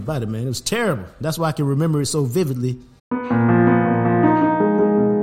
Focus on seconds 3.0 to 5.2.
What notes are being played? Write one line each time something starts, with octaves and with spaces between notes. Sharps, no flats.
B3
A#2
F3
B3
A#2
F3
D#4
D#4
G#3
G#3
B2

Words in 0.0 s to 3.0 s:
about it, man. It was terrible. That's why I can remember it so vividly